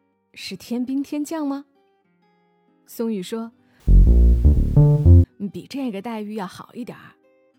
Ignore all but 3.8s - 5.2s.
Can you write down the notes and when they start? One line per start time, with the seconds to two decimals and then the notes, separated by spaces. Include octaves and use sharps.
3.87 F#1
4.06 A#1
4.44 D2
4.56 D1
4.76 D3
5.05 F2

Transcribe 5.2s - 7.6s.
：“比这个待遇要好一点儿。”